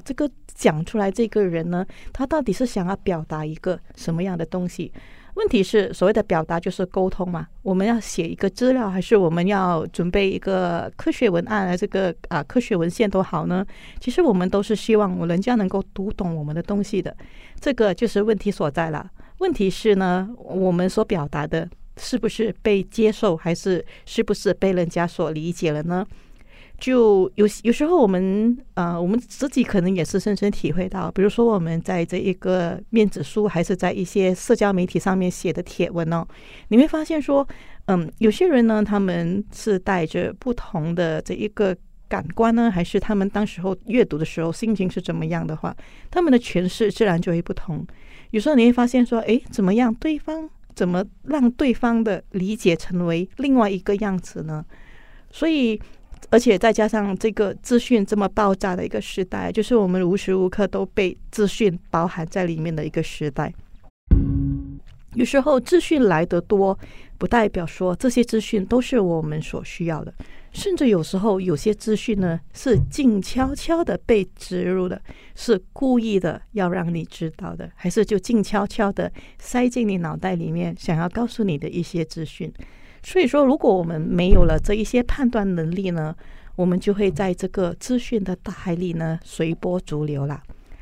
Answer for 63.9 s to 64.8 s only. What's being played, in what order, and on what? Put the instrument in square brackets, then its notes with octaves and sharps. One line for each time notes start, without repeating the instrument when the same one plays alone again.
[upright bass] C#3